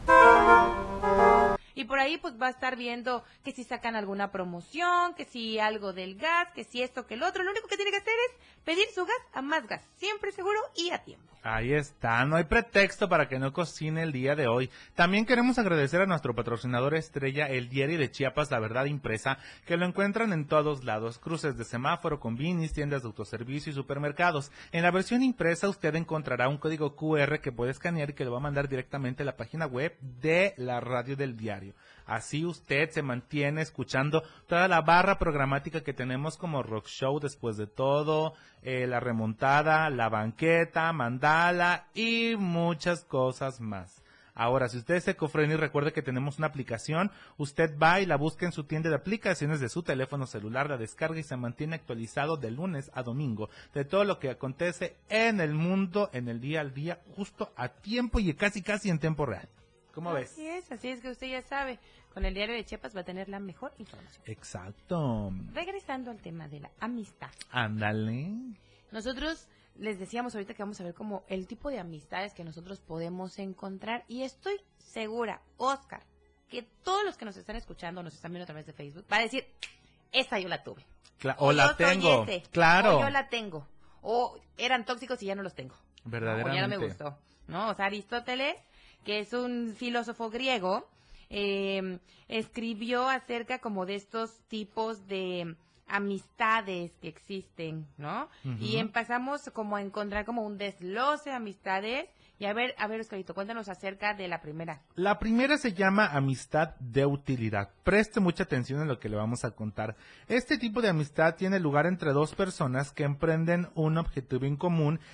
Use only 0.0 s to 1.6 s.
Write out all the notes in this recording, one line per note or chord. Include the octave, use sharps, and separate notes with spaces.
E4 C5
A#3 A#4
G#4
F4
A#4
G3
G3
G3
G3 G#4
A#3 G#4
G3